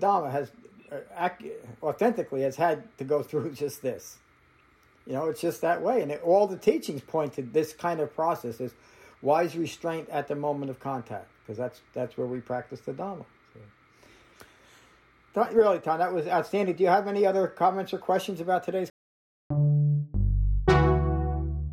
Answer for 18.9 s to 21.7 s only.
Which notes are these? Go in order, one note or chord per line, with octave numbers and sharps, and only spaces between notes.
D3
G1
D2 E3 F#4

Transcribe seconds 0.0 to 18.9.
Dhamma has uh, authentically has had to go through just this. You know, it's just that way, and it, all the teachings point to this kind of process: is wise restraint at the moment of contact, because that's that's where we practice the Dhamma. So. Really, Tom, that was outstanding. Do you have any other comments or questions about today's